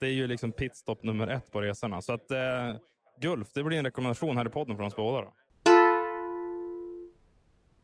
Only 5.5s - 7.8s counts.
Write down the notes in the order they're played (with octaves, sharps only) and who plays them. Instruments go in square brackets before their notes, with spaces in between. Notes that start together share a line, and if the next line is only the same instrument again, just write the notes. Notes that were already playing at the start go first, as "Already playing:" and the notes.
[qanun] F4 A4 B4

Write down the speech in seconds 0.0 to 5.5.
Det är ju liksom pitstop nummer ett på resorna. Så att eh, Gulf, det blir en rekommendation här i podden från oss båda. Då.